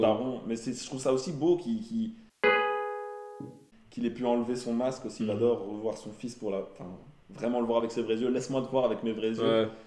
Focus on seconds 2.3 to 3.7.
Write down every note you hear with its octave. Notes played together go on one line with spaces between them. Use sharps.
G#4 B4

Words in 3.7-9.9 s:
qu'il ait pu enlever son masque aussi, Mhm. Vador, revoir son fils pour la. Enfin, vraiment le voir avec ses vrais yeux. Laisse-moi te voir avec mes vrais yeux. Ouais.